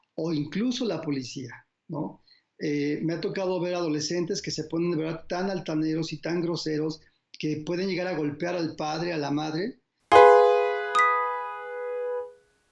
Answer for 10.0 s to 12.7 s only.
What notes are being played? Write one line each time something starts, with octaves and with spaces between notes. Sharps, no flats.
G#4 B4 F5 G#5 C6
D#6 B6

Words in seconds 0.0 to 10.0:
o incluso la policía, ¿no? Eh, me ha tocado ver adolescentes que se ponen de verdad tan altaneros y tan groseros que pueden llegar a golpear al padre, a la madre.